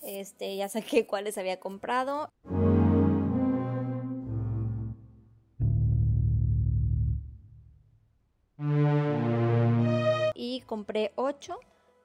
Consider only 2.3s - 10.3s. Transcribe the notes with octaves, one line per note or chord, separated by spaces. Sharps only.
F#2 D#3 F#3 G#3 A#3 C#4
B2 C4
C2 A2
G1 C#2 A2 D3
D3
A#2
D#5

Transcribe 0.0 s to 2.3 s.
Este, ya saqué cuáles había comprado.